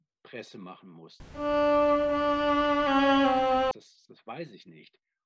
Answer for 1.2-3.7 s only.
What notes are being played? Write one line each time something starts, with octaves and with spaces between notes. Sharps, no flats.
D4
D4
C#4
C4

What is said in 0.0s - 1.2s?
Presse machen muss.